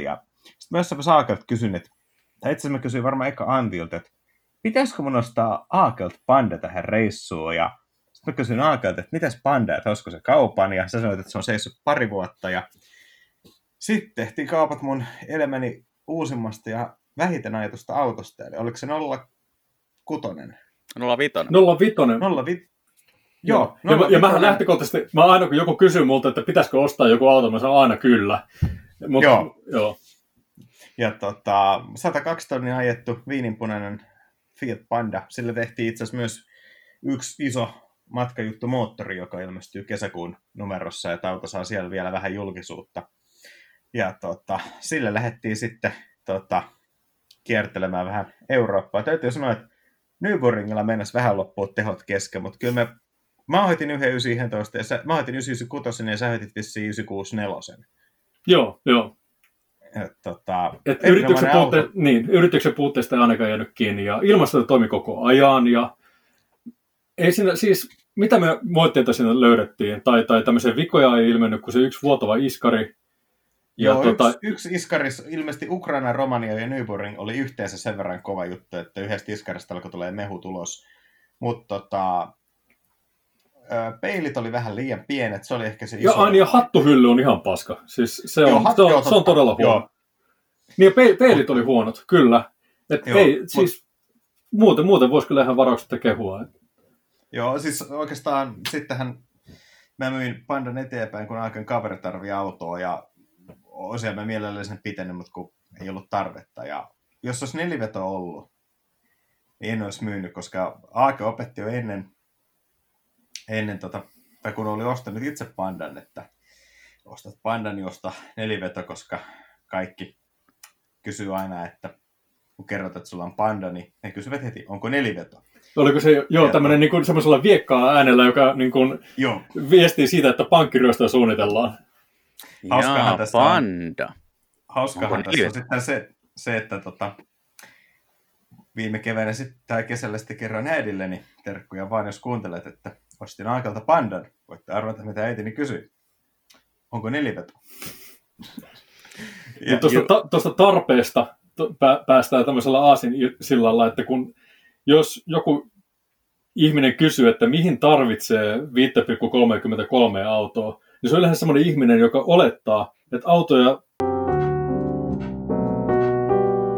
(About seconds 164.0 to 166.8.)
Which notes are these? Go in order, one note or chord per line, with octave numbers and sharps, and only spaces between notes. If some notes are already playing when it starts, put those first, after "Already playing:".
Already playing: F#2 F#3 C4 G4
D2 F#4
D3 G3 C4
C2
B2 F#3 A3 C4
B2 F#4
G3 B3 G4